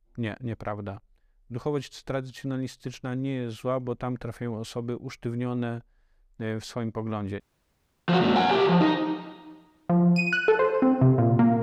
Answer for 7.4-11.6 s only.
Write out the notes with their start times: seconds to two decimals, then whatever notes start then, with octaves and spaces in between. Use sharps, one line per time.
8.09 F3 F#4
8.21 F#2 A#2
8.36 F#5 G#5
8.48 B1 G4
8.69 F3
8.81 D#4
9.89 F3
10.16 D#7
10.33 F#6
10.48 A4
10.59 C5
10.82 C4
11.01 C3
11.18 A#2
11.39 A#3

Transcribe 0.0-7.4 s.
Nie, nieprawda. Duchowość tradycjonalistyczna nie jest zła, bo tam trafiają osoby usztywnione e, w swoim poglądzie.